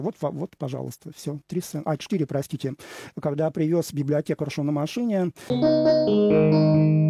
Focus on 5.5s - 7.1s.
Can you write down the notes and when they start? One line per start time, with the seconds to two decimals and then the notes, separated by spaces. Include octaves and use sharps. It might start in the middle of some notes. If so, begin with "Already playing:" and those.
Already playing: C#3 B3
5.62 D#4
5.85 D#4
6.07 G#3
6.30 D#3
6.52 D#4
6.74 D#3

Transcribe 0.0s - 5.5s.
Вот, вот пожалуйста, все. Три сцены. А, четыре, простите. Когда привез библиотекаршу на машине